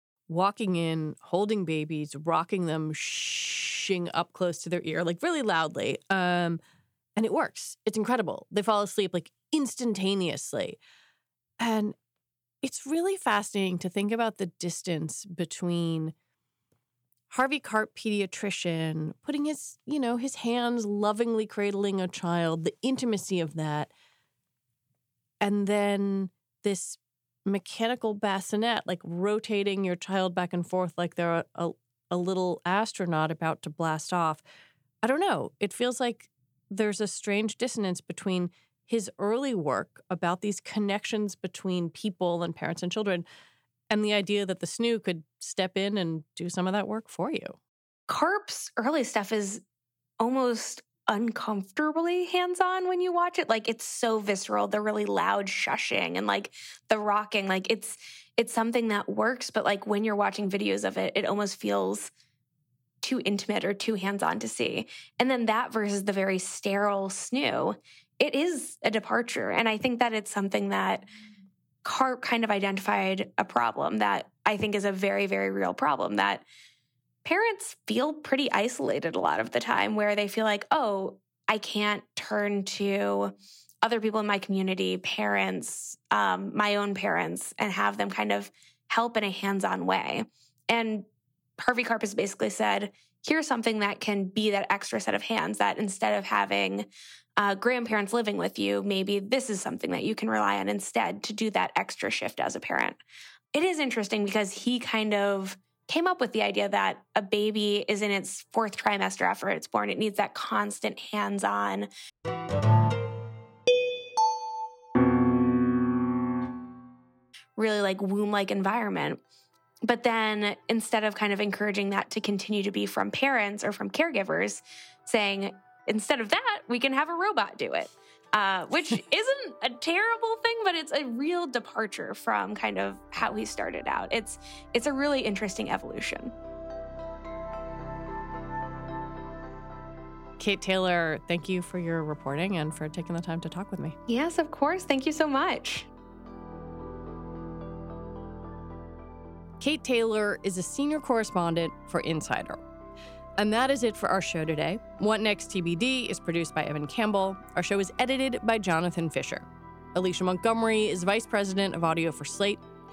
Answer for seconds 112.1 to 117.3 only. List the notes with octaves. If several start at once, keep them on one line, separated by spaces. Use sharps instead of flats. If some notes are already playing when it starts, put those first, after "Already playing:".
E3 F#4
E2 G2 D3
A2 D3 F3
A#4 C5
B4
A5
F2 B2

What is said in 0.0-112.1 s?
walking in, holding babies, rocking them, shing up close to their ear, like really loudly. Um, and it works. It's incredible. They fall asleep like instantaneously. And it's really fascinating to think about the distance between Harvey Karp, pediatrician, putting his, you know, his hands lovingly cradling a child, the intimacy of that, and then this mechanical bassinet, like rotating your child back and forth like they're a, a, a little astronaut about to blast off. I don't know. It feels like there's a strange dissonance between his early work about these connections between people and parents and children and the idea that the SNOO could step in and do some of that work for you. Karp's early stuff is almost uncomfortably hands on when you watch it. Like it's so visceral, the really loud shushing and like the rocking. Like it's it's something that works, but like when you're watching videos of it, it almost feels too intimate or too hands on to see. And then that versus the very sterile SNOO, it is a departure. And I think that it's something that Karp kind of identified a problem that I think is a very, very real problem that parents feel pretty isolated a lot of the time where they feel like, oh, I can't turn to other people in my community, parents, um, my own parents, and have them kind of help in a hands on way. And Harvey Karp has basically said, here's something that can be that extra set of hands that instead of having uh, grandparents living with you, maybe this is something that you can rely on instead to do that extra shift as a parent. It is interesting because he kind of came up with the idea that a baby is in its fourth trimester after it's born. It needs that constant hands on,